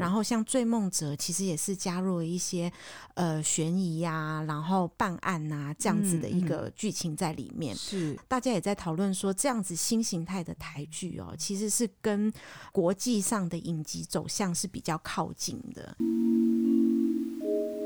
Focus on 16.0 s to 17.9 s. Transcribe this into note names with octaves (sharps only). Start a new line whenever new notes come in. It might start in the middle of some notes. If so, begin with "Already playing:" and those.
Already playing: A#3 C#4 E4
A#3
C#4 E4
D#4
G#4 D#5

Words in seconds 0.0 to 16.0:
然后像《追梦者》，其实也是加入了一些呃悬疑呀，然后办案呐、啊、这样子的一个剧情在里面。是。大家也在讨论说，这样子新形态的台剧哦，其实是跟国际上的影集走向是比较靠近的。